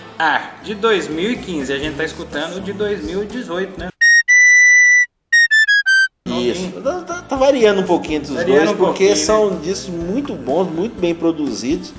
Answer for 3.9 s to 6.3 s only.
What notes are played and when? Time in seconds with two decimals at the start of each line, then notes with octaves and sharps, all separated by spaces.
4.01 A#6
4.29 B6
5.33 A#6
5.51 A6
5.68 G#6
5.86 G6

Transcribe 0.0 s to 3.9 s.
Ar, de 2015. A gente tá escutando de 2018, né?